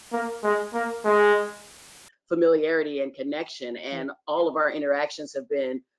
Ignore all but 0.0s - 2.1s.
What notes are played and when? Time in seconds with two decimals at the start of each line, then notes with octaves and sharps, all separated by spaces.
0.12 A#3
0.43 G#3
0.74 A#3
1.05 G#3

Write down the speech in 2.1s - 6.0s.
familiarity and connection, and mm-hmm. all of our interactions have been